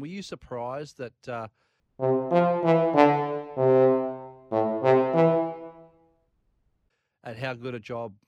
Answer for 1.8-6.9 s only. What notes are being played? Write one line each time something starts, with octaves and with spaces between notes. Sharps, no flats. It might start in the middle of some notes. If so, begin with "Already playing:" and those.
C3
F3
E3
D3
C3
A2
C3
E3